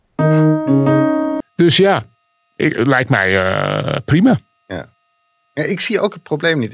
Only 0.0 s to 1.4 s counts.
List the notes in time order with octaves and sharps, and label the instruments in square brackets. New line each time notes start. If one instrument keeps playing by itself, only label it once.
[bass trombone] D#3 [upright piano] D#4
[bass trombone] C#3 [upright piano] C#4
[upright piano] D#4